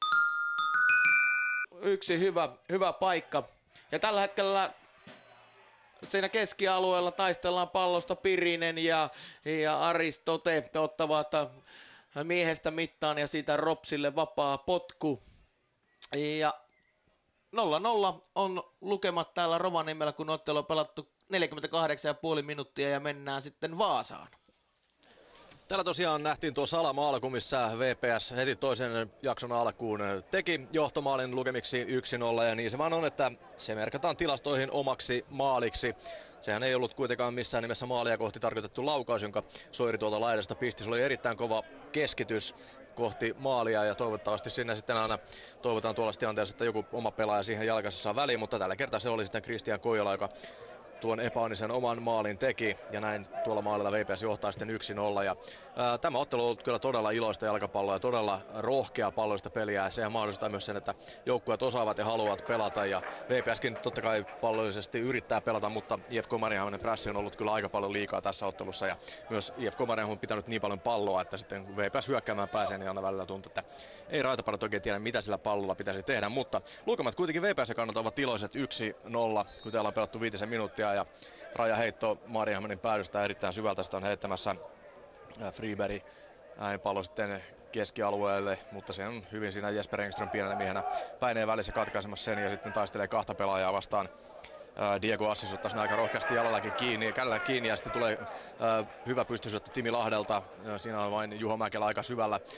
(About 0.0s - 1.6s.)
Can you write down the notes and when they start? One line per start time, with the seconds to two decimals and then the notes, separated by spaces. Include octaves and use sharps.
0.02 D#6
0.12 F6
0.58 D#6
0.74 F#6
0.89 D#7
1.05 D7